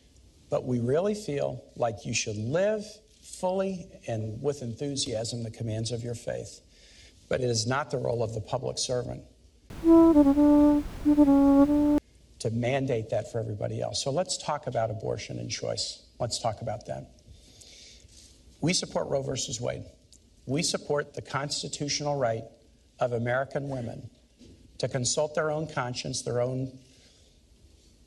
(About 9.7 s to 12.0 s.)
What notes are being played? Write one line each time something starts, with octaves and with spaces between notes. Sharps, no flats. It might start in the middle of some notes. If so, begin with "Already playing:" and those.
E4
D4
C#4
D4
D4
D4
C#4
D4